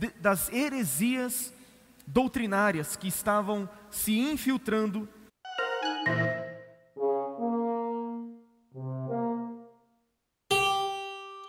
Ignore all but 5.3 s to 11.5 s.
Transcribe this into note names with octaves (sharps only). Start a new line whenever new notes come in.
F#5
A#4 C5 F5 A#5
D#4 G#5 F#6
A#2 E3 E4 C5 E5 A#6
C#3
A#3
C3
A#3
G4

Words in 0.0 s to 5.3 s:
das heresias doutrinárias que estavam se infiltrando